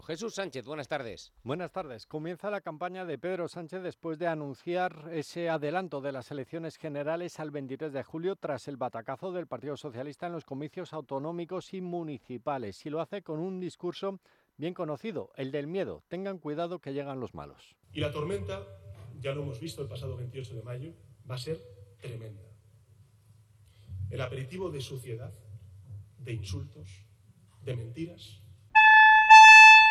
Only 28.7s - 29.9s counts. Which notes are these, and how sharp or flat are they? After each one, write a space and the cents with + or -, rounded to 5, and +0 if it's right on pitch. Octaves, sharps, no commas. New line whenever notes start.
A5 -25
A5 -10